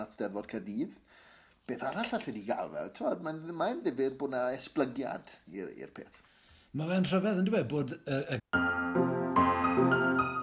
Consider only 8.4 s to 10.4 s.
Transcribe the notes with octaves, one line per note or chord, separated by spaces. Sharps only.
F2 F6
C3 F3
F2 C6
D#6
C3 F3
F6
D#6